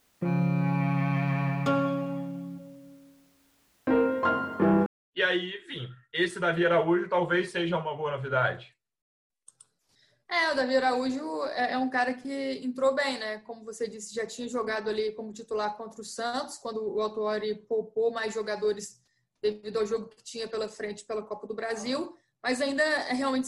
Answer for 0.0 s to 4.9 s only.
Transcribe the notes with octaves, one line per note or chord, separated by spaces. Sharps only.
C#3 F3
C#4
C4 A#4
C6 F6
G2 E3